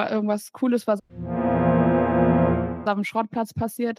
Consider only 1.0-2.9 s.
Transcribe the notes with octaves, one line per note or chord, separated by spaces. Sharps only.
E2 A#2 F3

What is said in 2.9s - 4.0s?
auf dem Schrottplatz passiert